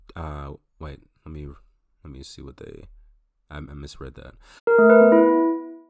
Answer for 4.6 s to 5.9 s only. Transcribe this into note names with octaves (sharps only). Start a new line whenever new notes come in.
A#4
A3
B4
B3
E4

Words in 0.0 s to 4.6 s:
uh, wait, let me let me see what they. I, I misread that.